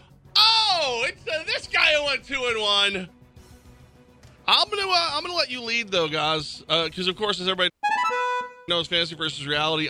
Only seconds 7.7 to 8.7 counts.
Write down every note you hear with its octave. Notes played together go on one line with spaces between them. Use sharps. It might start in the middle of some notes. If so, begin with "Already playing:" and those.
G#5
A5
B5
E6
B4